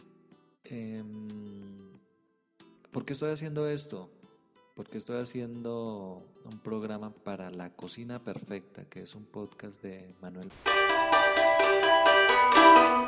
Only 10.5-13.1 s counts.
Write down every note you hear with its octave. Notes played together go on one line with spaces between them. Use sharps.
G4 D5
E4
G4 D5
E4
G4 D5
E4
G4 D5
B3
E4 G4 D5
B3